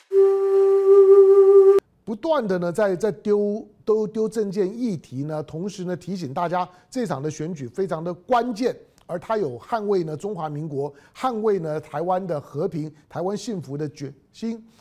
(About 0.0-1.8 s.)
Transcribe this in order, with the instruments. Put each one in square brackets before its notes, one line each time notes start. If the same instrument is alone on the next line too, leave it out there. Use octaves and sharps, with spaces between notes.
[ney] G4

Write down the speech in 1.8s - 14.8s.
不断的呢在在丢都丢证件议题呢，同时呢提醒大家这场的选举非常的关键，而他有捍卫呢中华民国、捍卫呢台湾的和平、台湾幸福的决心。